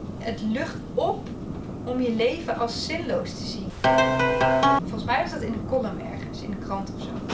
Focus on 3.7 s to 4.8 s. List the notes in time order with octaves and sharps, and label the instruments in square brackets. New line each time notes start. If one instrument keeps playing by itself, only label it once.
[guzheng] C3
C5
B4
C3
C#4